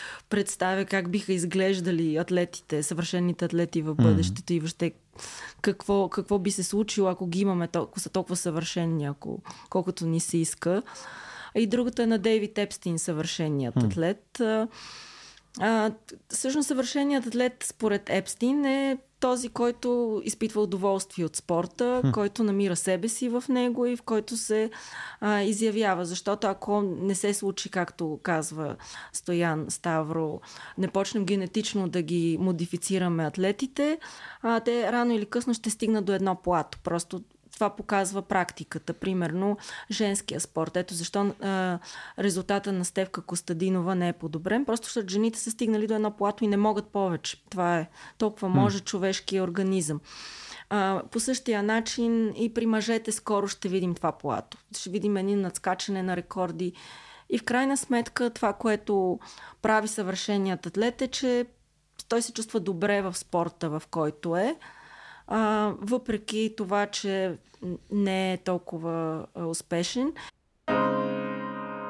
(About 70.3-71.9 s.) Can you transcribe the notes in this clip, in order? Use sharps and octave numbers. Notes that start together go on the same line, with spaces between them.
C#3 G#3 C4 D#4